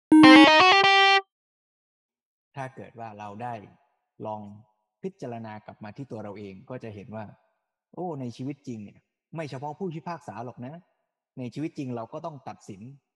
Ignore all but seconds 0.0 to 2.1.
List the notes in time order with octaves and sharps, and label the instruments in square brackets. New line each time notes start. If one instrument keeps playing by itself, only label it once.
[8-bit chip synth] D#4
[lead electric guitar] C4
C#4
D#4
F#4
G4
G4